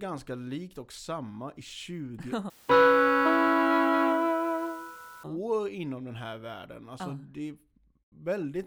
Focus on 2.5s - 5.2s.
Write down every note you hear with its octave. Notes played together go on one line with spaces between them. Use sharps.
C#4 B4 B5 E6 F#6
E4